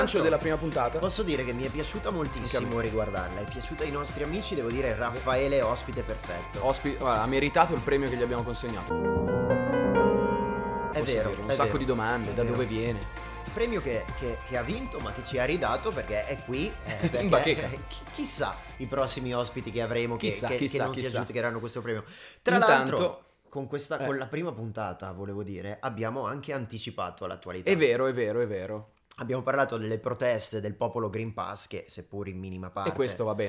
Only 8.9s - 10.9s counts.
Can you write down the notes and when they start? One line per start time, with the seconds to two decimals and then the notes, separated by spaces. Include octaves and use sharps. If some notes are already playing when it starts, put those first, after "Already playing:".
Already playing: E2 E3 A#4
8.99 G3
9.04 A#4
9.16 F#1
9.27 B4
9.33 B2
9.49 B2 C5
9.67 C#4
9.73 B4
9.83 C2
9.95 A#4
10.00 G#3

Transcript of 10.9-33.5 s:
È posso vero, dirlo. Un è sacco vero, di domande, è da vero. dove viene. Premio che, che- che ha vinto ma che ci ha ridato perché è qui. eh, perché- chi- chissà i prossimi ospiti che avremo che, Chissà, che- che chissà, non si aggiudicheranno questo premio. Tra Intanto- l'altro, con, questa, Eh. con la prima puntata, volevo dire, abbiamo anche anticipato all'attualità. È vero, è vero, è vero. Abbiamo parlato delle proteste del popolo Green Pass, che seppur in minima parte. E questo, vabbè,